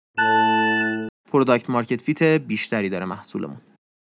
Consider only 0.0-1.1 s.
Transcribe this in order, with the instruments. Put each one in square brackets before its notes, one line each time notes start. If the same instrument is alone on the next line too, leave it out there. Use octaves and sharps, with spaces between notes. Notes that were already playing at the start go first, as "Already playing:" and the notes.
[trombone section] A2 [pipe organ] A5 F#6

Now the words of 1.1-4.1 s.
product market fit بیشتری داره محصولمون.